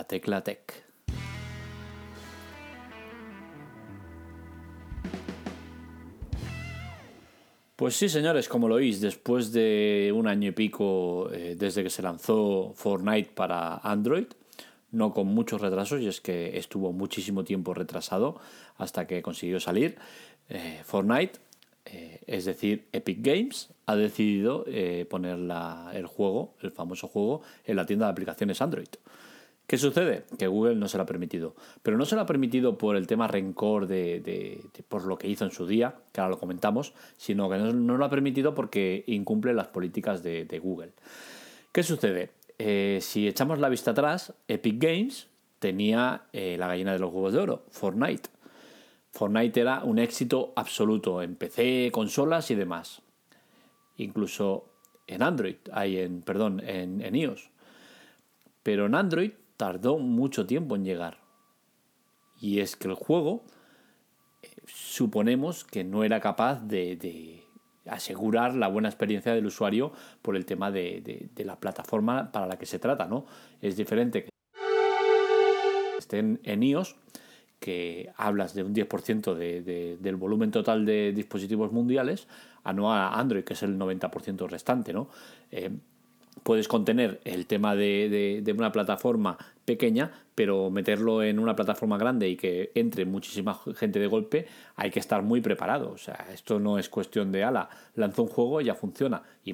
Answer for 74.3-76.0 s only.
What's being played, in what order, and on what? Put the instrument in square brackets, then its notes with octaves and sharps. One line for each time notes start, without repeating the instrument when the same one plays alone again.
[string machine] G4 A4 F#5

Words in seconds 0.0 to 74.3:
tecla Tech. Pues sí, señores, como lo oís, después de un año y pico eh, desde que se lanzó Fortnite para Android, no con muchos retrasos, y es que estuvo muchísimo tiempo retrasado hasta que consiguió salir. Eh, Fortnite, eh, es decir, Epic Games, ha decidido eh, poner el juego, el famoso juego, en la tienda de aplicaciones Android. ¿Qué sucede? Que Google no se lo ha permitido. Pero no se lo ha permitido por el tema rencor de, por lo que hizo en su día, que ahora lo comentamos, sino que no, lo ha permitido porque incumple las políticas de Google. ¿Qué sucede? Eh, si echamos la vista atrás, Epic Games tenía eh, la gallina de los huevos de oro, Fortnite. Fortnite era un éxito absoluto en PC, consolas y demás. Incluso en Android, hay en, perdón, en, iOS. Pero en Android tardó mucho tiempo en llegar. Y es que el juego eh, suponemos que no era capaz de, asegurar la buena experiencia del usuario por el tema de, la plataforma para la que se trata. ¿no? Es diferente que